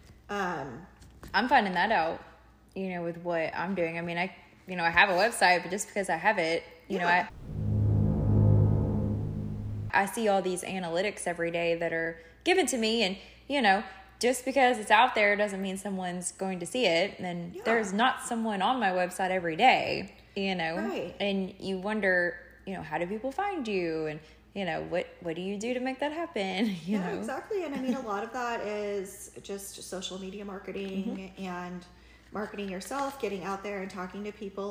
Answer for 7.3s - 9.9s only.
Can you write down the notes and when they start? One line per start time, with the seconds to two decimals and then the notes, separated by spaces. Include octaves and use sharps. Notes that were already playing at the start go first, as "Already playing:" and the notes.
7.42 G#1 D2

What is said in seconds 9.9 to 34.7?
I see all these analytics every day that are given to me. And, you know, just because it's out there doesn't mean someone's going to see it. And Yeah. there's not someone on my website every day, you know, Right. and you wonder, you know, how do people find you? And, you know, what, what do you do to make that happen? You yeah, know? exactly. And I mean, a lot of that is just social media marketing Mm-hmm. and marketing yourself, getting out there and talking to people.